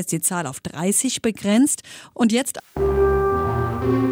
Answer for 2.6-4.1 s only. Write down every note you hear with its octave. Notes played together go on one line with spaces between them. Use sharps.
C#2 G4
E2
A#2
C4 F#4